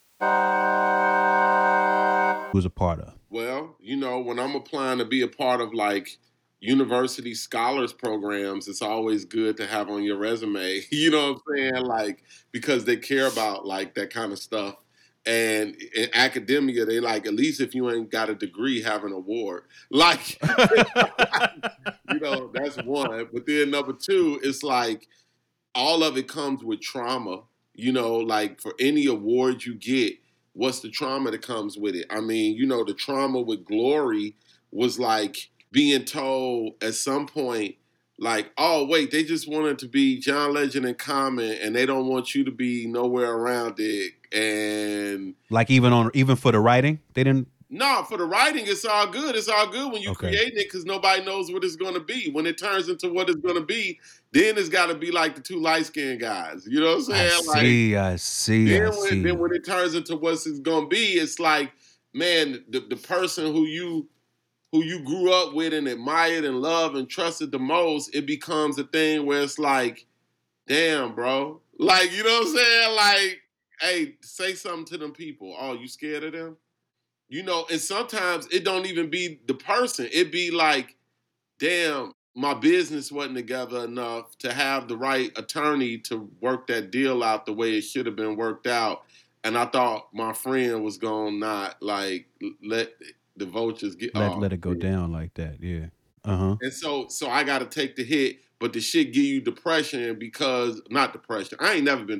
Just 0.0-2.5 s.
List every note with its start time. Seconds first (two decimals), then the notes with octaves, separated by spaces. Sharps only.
0.21 G3 D#4 C5 F#5